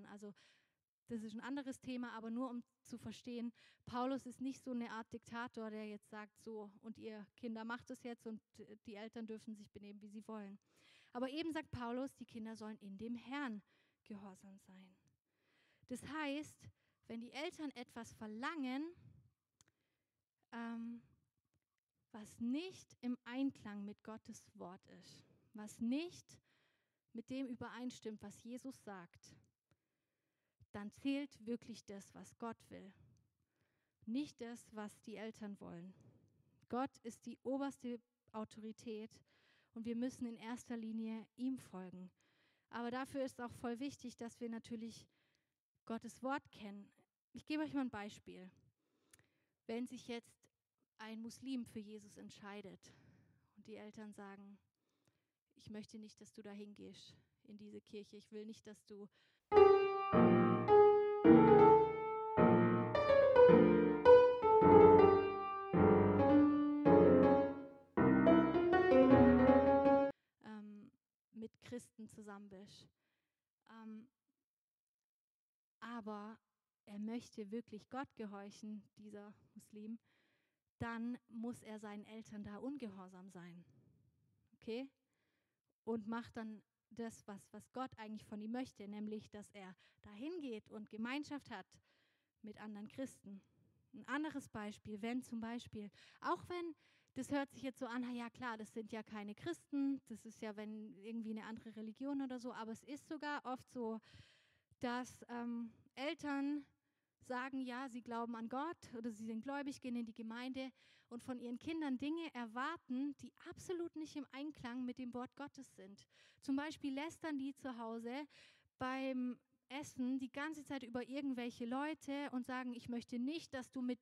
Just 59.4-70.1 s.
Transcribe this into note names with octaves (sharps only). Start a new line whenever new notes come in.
G#4
G4
B1 A#2 F3
G#4
D#2 C#3 E3 A#4
A4
G#4
A4
B1 A#2 F3
D5
C#5
C5
B4
D2 D3 F3 A#4
B4
A4
G#1 F#2 D3 F3 A4
G#4
A4
G4
G#1 G2 D3 F3
C#4
D4
F#1 F#2 D3 F3 C#4
C4
C#4
C2 C3 D#3
E4
F4
F#4
C4
C4
E2 B2 C#4
C4
C#4
C#4
C#4